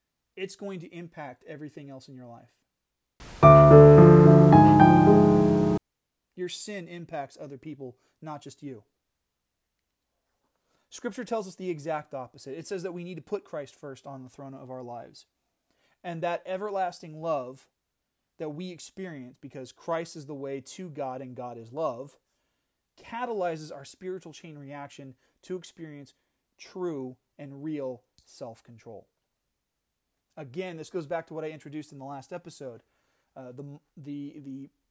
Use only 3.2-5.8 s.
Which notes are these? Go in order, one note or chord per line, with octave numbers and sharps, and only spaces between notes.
D2 D6
D3
F3
D2
G#2 G#5
F3 G5
G#3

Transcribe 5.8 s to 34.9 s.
Your sin impacts other people, not just you. Scripture tells us the exact opposite. It says that we need to put Christ first on the throne of our lives. And that everlasting love that we experience because Christ is the way to God and God is love catalyzes our spiritual chain reaction to experience true and real self control. Again, this goes back to what I introduced in the last episode. Uh, the, the, the